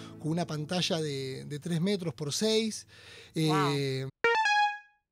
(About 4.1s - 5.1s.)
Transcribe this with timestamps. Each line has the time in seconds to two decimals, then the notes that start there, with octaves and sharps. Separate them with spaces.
4.24 A#4
4.35 A5
4.45 G#5